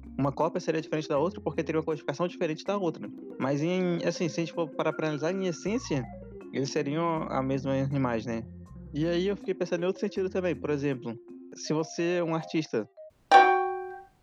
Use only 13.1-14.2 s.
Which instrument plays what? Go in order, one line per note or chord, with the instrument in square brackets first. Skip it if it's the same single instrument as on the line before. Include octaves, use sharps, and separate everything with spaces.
[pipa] F#4 G5